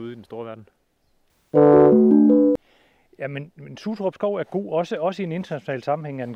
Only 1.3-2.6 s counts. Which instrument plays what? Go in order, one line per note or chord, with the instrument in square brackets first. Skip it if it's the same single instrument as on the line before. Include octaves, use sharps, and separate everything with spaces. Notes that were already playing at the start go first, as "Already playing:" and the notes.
[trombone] D3 [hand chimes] B4
[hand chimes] F#4
A3
D4
B4